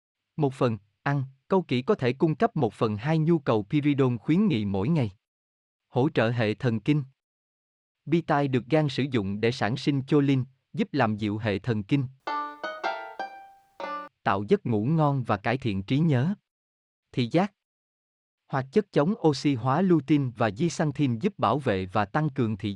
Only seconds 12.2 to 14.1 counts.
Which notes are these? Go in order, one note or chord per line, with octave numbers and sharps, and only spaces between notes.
D4 A4
D#5 F#5
A4 A#4 E5 F5 G5
G5
F#3 D4